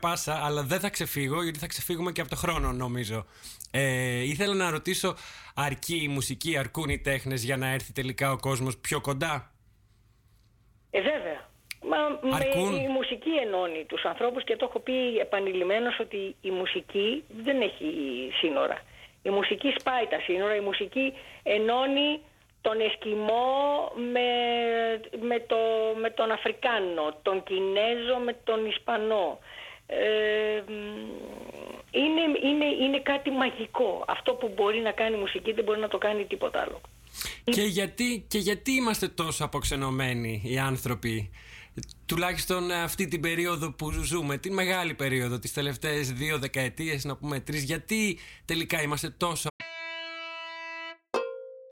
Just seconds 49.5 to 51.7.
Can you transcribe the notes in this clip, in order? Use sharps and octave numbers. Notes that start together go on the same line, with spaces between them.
E4
A#4 C5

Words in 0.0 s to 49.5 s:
πάσα, αλλά δεν θα ξεφύγω, γιατί θα ξεφύγουμε και από το χρόνο, νομίζω. Ε, ήθελα να ρωτήσω, αρκεί η μουσική, αρκούν οι τέχνες για να έρθει τελικά ο κόσμος πιο κοντά; Ε, βέβαια. Μα με- Αρκούν; η μουσική ενώνει τους ανθρώπους και το έχω πει επανειλημμένως ότι η μουσική δεν έχει σύνορα. Η μουσική σπάει τα σύνορα, η μουσική ενώνει τον Εσκιμό με, με, το, με τον Αφρικάνο, τον Κινέζο με τον Ισπανό. Ε, μ, είναι, είναι, είναι κάτι μαγικό. Αυτό που μπορεί να κάνει η μουσική δεν μπορεί να το κάνει τίποτα άλλο. Και γιατί, και γιατί είμαστε τόσο αποξενωμένοι οι άνθρωποι, τουλάχιστον αυτή την περίοδο που ζούμε, την μεγάλη περίοδο, τις τελευταίες δύο δεκαετίες, να πούμε τρεις, γιατί τελικά είμαστε τόσο